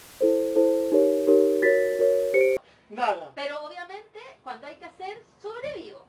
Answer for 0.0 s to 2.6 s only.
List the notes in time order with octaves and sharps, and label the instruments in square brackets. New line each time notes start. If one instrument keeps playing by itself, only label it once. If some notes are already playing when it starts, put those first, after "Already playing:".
[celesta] E4 A4 C5
E4 A4 C5
D#4 G4 A#4 C#5
D#4 G4 A#4 C#5
F#4 A#4 C#5 A6 B6
F#4 A#4 C#5
G4 C5 C#7
D7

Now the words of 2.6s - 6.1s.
mi, Nada. pero obviamente cuando hay que hacer, sobrevivo.